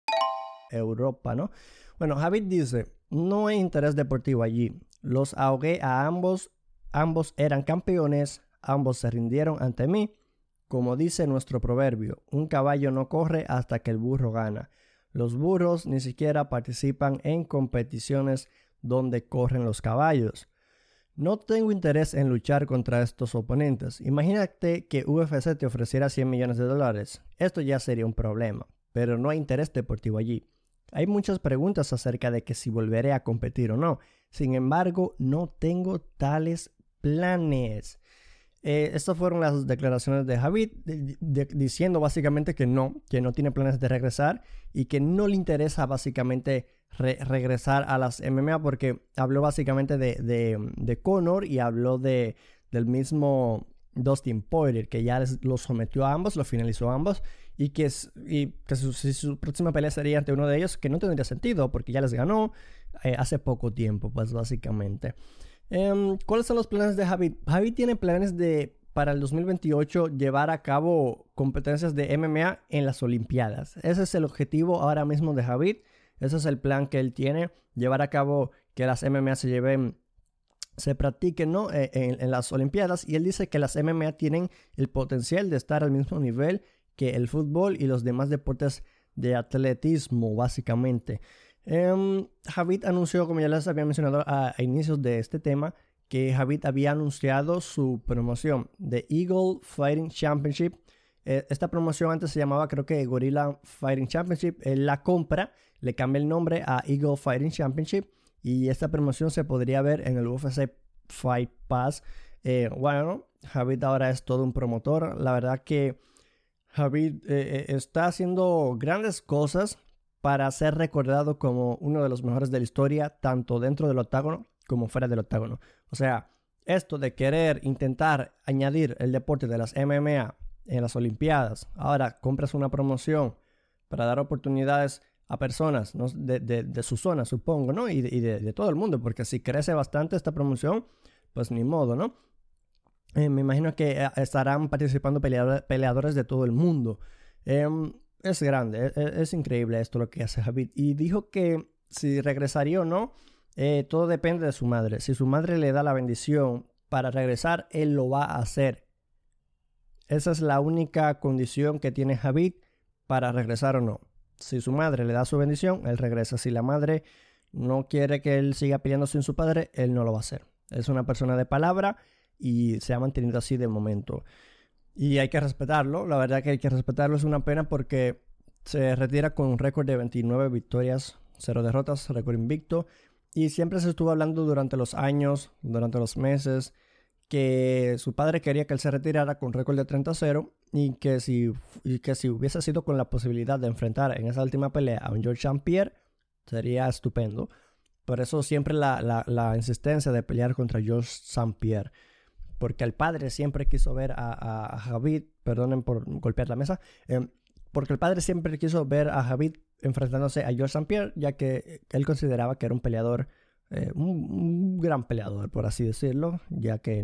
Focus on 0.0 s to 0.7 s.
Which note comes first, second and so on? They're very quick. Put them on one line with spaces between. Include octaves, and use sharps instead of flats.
A5 E5 G5 C6